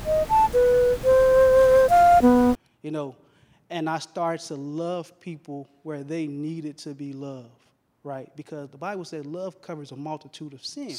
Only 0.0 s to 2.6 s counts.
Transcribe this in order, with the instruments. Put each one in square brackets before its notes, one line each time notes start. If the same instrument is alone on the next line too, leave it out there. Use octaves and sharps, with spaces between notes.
[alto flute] D#5
A5
B4
C5
F5
B3